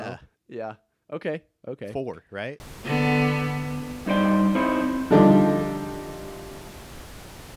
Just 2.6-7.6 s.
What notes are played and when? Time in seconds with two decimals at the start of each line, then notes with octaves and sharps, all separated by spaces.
2.85 D3 B3
4.06 G2 D#4 C5 D5 G5
4.55 C4 D#4 E4 C5 C#5
5.10 D3 F3 G3 D4 D#4 G4